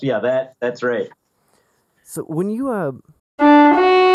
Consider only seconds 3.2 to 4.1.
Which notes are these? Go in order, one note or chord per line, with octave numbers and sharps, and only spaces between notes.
D4
F#4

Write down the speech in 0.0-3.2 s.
Yeah, that that's right. So when you uh,